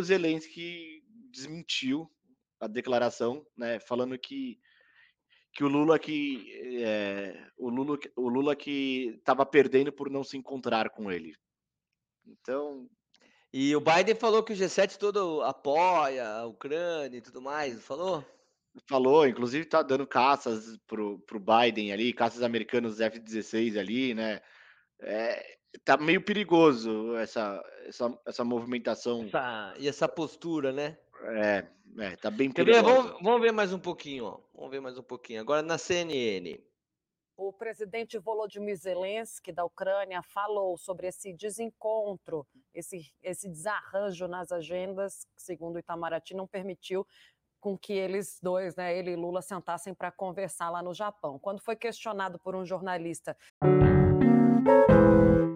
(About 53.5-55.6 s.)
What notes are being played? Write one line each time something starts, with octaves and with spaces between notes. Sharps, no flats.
D3 F#3
F#1 E2 G2
A#3 C4
A4 C5 C#5 A#5
E1 A1 E3 G#3 G#4 B4 C5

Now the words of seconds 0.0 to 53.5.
Zelensky desmentiu a declaração, né? Falando que que o Lula que é, o Lula o Lula que estava perdendo por não se encontrar com ele. Então e o Biden falou que o G7 todo apoia a Ucrânia e tudo mais, falou? Falou, inclusive tá dando caças pro, pro Biden ali, caças americanos F-16 ali, né? É, tá meio perigoso essa, essa, essa movimentação. Essa, e essa postura, né? É, é tá bem perigoso. Vamos, vamos ver mais um pouquinho, ó. Vamos ver mais um pouquinho. Agora na CNN. O presidente Volodymyr Zelensky da Ucrânia falou sobre esse desencontro, esse, esse desarranjo nas agendas, que, segundo o Itamaraty, não permitiu com que eles dois, né, ele e Lula, sentassem para conversar lá no Japão. Quando foi questionado por um jornalista